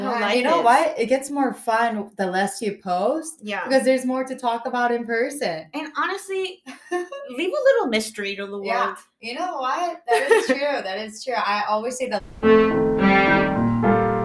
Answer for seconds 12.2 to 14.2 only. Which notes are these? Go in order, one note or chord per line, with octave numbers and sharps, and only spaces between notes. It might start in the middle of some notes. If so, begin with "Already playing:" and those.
F2 A3
D#3 A3
F2 G3
D#3 A3
A#2
G3 A#3 F4 A4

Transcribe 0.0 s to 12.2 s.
how life you know is. what? It gets more fun the less you post Yeah. because there's more to talk about in person. And honestly, leave a little mystery to the world. Yeah. You know what? That is true. that is true. I always say the